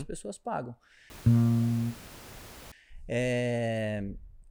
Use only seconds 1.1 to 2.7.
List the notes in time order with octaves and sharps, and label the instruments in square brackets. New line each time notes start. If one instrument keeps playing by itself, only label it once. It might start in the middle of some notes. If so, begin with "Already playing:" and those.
[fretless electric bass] A#2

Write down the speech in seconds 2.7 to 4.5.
É...